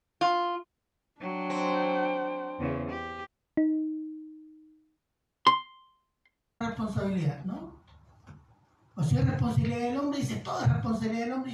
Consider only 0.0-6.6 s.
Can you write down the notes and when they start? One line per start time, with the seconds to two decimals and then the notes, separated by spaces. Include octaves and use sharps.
0.21 F4
1.21 F#3 D4 G5
1.50 C4
2.59 E2 C#3
2.90 G4
3.57 D#4
5.47 C6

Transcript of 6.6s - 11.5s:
responsabilidad, ¿no? O si es responsabilidad del hombre, dice todo es responsabilidad del hombre